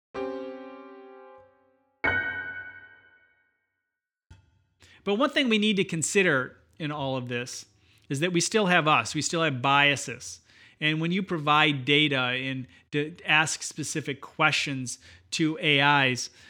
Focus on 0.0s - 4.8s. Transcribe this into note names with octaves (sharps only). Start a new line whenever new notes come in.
C4 C#4 G4
F#6 G6 A#6 C#7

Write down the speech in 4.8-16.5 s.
But one thing we need to consider in all of this is that we still have us, we still have biases. And when you provide data and to ask specific questions to AIs,